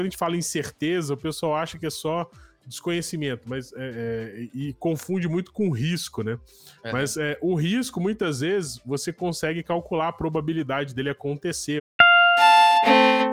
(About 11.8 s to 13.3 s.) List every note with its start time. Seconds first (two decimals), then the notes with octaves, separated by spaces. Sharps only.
12.00 F5
12.38 A5
12.84 A3 C4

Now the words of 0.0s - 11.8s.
a gente fala incerteza, o pessoal acha que é só desconhecimento, mas é, é, e confunde muito com risco, né? É. Mas é, o risco, muitas vezes, você consegue calcular a probabilidade dele acontecer,